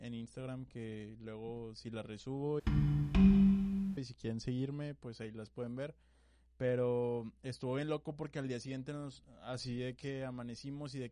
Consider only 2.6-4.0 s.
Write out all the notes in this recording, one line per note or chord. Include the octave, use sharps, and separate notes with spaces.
D3
G3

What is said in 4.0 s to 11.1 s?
y si quieren seguirme, pues ahí las pueden ver. Pero estuvo bien loco porque al día siguiente nos, así de que amanecimos y de